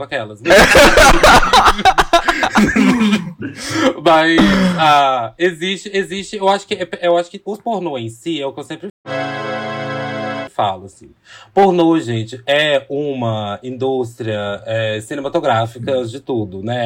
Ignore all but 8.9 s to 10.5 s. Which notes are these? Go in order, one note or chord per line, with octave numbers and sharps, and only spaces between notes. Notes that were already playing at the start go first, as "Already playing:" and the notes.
A2 C#3 C5 E5 F#5 G#6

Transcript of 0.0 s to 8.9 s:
Aquelas. né? Mas ah, existe, existe. Eu acho que eu acho que o pornô em si é o que eu sempre